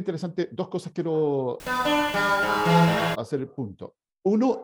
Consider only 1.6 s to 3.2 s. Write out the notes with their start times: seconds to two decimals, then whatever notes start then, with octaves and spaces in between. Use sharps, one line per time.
1.66 B3
1.85 D4
2.14 G3
2.43 G#2
2.65 E3
2.88 G#2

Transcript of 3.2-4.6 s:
hacer el punto. Uno,